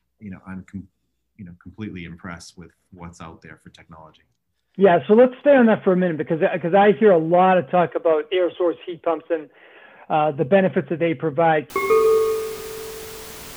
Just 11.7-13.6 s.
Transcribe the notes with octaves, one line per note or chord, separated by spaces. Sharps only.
G4
A4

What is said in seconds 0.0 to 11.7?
you know, I'm, com- you know, completely impressed with what's out there for technology. Yeah, so let's stay on that for a minute because because I hear a lot of talk about air source heat pumps and uh, the benefits that they provide.